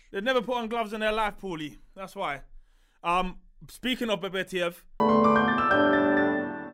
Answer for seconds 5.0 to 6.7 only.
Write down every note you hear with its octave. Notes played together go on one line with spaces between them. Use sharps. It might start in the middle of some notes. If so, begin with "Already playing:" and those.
Already playing: E2 D3 A3 A5 B5
C6
D6
G6
A6
E6
A2 G3 D4 G6
A6
A6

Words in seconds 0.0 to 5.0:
They've never put on gloves in their life, Paulie. That's why. Um, speaking of Beterbiev,